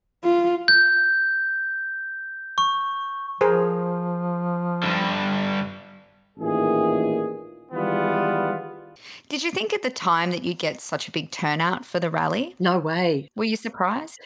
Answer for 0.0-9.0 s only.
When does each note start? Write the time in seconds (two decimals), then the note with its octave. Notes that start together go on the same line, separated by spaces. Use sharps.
0.24 F4
0.68 G6
2.58 C#6
3.41 F3 G#4 A#4 C5
4.83 G2 D3
6.38 A1 A#2 D#3 E3 G#4
7.72 D#3 E3 G3 G#3 B3 F4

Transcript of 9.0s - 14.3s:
Did you think at the time that you'd get such a big turnout for the rally? No way. Were you surprised?